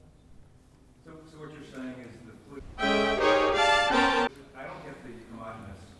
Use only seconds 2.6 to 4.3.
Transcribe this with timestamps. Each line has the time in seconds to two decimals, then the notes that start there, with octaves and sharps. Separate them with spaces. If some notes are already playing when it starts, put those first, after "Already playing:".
2.79 G#3 C#4 A4 E5 G5
3.19 D#4 G4 G#4 A#4 C5 C#5
3.53 D5 F5 A5
3.92 B3 C#4 A#4 C5 G5 A5